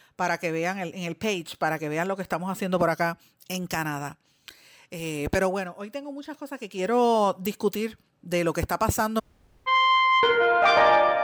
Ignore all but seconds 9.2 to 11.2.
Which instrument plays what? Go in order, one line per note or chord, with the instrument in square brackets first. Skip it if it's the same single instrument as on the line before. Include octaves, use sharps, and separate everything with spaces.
[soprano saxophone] C6
[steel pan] A#4
[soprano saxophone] F4
[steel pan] D#5 G5 D6
D5 G#5 A#5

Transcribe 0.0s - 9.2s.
para que vean en el page, para que vean lo que estamos haciendo por acá en Canadá. Eh, pero bueno, hoy tengo muchas cosas que quiero discutir de lo que está pasando